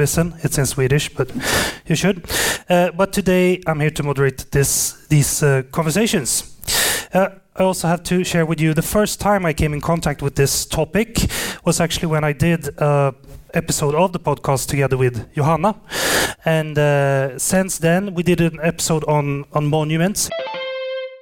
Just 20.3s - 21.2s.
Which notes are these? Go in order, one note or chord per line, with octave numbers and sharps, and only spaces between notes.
E5
C5
A5
C5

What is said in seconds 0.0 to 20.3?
listen. It's in Swedish, but you should. Uh, but today I'm here to moderate this, these uh, conversations. Uh, I also have to share with you the first time I came in contact with this topic was actually when I did an episode of the podcast together with Johanna. And uh, since then, we did an episode on, on monuments.